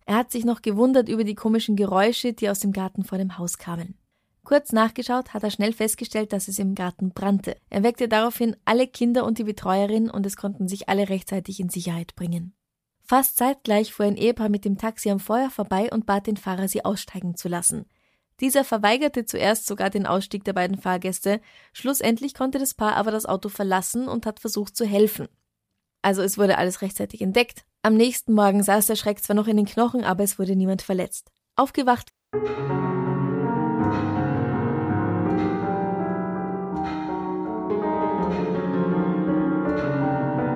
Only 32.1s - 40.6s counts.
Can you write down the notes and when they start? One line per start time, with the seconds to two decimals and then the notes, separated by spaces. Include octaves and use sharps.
32.33 B2 G#4
32.57 C#3
32.69 F#3
32.82 C3
33.07 C#3 F#3
33.24 C#3
33.30 D3
33.43 A#3
33.55 D#3
33.79 G#2 E3
33.97 D#3
34.15 G#2 C#3
34.35 A#2
34.52 G#2 B2
34.71 D#3
34.89 G#2 F3
35.07 F3
35.25 F#3 G4
35.44 E3
35.56 F#3
35.63 F3 G3
35.80 F#3
35.99 E4
36.36 G4
36.72 D#3
37.09 F#3
37.45 F#3 A3
37.70 G#3
37.82 D#4
37.93 G3
38.02 G#3
38.09 G3
38.18 F3 F#3
38.37 D3
38.55 F#3 C#4
38.74 F3
38.91 D#3 F3
39.28 D#3 C#4
39.47 D#3
39.65 D3 D4
39.78 D3
39.83 C#3
40.01 C3 D#3
40.19 B2
40.37 C3 B3